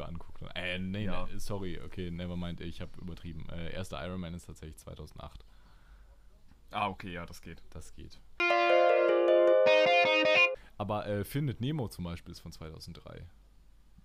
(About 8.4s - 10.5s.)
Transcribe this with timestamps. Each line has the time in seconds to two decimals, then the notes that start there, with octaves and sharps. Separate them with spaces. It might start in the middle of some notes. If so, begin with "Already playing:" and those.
Already playing: F4
8.50 D5 F5
8.70 C5 D#5
8.89 A#4 D5
9.08 G#4 C5
9.28 C5 D#5
9.47 G#4 C5
9.67 D#4
9.86 F4
10.05 D#4
10.25 D#4
10.35 F4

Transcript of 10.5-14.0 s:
Aber äh, Findet Nemo zum Beispiel ist von 2003.